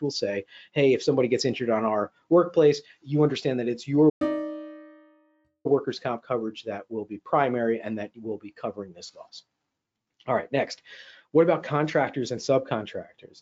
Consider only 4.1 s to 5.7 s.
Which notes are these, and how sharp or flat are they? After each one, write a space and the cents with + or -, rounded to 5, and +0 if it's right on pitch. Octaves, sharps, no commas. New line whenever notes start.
D#4 +0 D5 +5